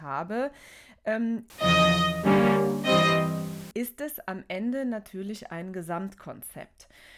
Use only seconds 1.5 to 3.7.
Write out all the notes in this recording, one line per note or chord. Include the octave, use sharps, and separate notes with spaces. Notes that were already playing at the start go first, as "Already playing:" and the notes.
E2 C#3 F3 D#5
D3 G3 A#3 C#4
G2 E3 G3 C4 D#5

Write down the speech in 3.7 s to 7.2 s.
ist es am Ende natürlich ein Gesamtkonzept.